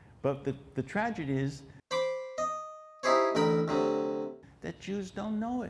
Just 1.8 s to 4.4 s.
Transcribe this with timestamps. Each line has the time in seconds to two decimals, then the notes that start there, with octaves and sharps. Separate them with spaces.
1.91 C5 B5 D6
2.38 D#5
3.03 D#4 E4 G4 G#4 C5 C#5
3.35 A1 D2 A#4 G5 B5
3.68 D2 C3 F#3